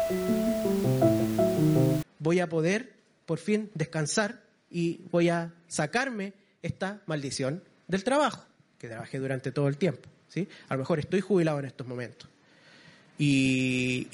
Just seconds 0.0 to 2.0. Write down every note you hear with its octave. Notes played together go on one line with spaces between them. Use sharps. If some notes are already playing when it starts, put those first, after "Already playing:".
Already playing: E5
F#3
A3
A3
G3
C3
A2 E5
A2
F#3 E5
D#3
C3